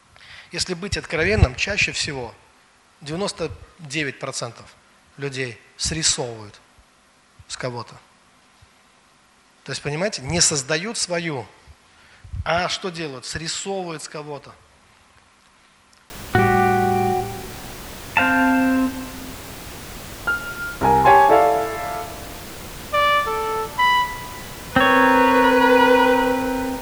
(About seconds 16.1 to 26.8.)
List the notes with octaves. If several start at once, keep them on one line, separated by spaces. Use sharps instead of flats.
A2 G3 F#4 G4
C4 C5 F5 A5
F6
C2 A#4 G#5
G4 C#5 G#5 A5 C6
E4 A4 D5 E5 F5
D5
A4
B5
C4 A#4 B4 C#5